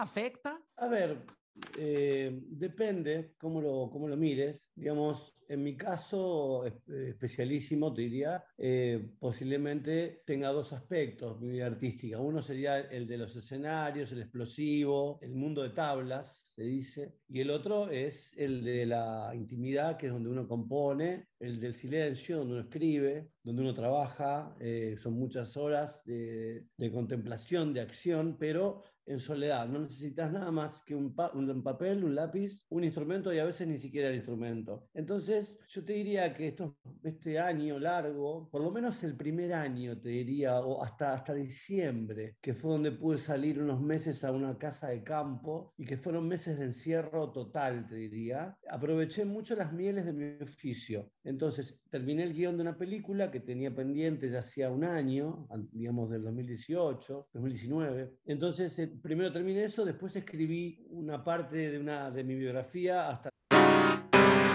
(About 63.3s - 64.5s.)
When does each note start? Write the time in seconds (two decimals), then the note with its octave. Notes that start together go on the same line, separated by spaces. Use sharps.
63.51 G#2 C#3 G3 D#4 F4 F#4
64.13 G1 C3 G3 G#3 B5 D#7